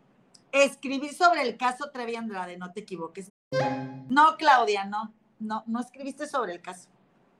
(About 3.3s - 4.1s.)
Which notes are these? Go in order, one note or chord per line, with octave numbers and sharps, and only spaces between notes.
C#3 C5
C3 G#5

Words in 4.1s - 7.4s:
No, Claudia, no, no, no escribiste sobre el caso.